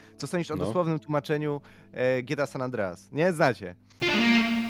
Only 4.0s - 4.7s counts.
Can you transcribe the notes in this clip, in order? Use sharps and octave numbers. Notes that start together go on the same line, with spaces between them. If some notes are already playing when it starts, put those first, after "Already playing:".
F4
D4
G#3
A#3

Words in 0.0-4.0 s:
Co sądzisz o No. dosłownym tłumaczeniu e, GTA San Andreas? Nie znacie.